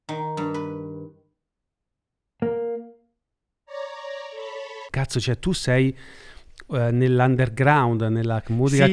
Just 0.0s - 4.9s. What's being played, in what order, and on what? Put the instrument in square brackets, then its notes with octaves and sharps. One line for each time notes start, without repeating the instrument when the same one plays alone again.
[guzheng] D#3
G2
B4
[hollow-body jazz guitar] A#3
[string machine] C#5 D5 A#5
A4 C#5 B5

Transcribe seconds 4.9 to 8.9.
Cazzo, cioè tu sei eh, nell'underground, nella musica Sì.